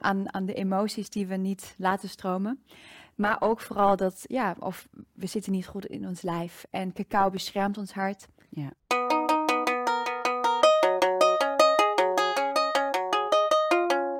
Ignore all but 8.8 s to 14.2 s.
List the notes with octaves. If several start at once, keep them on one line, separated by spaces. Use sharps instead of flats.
B3
D#4
D#4
B3
B3
A#4
B3
B3
A#4
D#5
F#3
F#3
D#5
C#4
D#5
G#4
F#3
G#4
C#4
D#5
C#4
F#3
G#4
D#5
D#5
F4
C#4